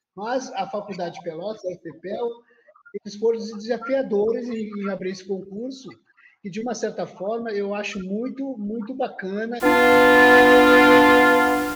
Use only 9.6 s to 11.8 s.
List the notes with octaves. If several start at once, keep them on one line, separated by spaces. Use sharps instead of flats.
B3 D4 F4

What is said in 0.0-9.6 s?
Mas a Faculdade de Pelotas, a FPPEL, eles foram desafiadores em, em abrir esse concurso e de uma certa forma eu acho muito muito bacana.